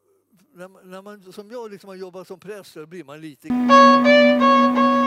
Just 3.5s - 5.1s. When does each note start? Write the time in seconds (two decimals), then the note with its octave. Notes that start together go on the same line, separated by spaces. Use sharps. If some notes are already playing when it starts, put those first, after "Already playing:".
Already playing: B3
3.69 C#5
4.05 D5
4.40 C#5
4.76 C#5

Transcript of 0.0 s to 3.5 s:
när man, när man, som jag liksom har jobbat som präst så blir man lite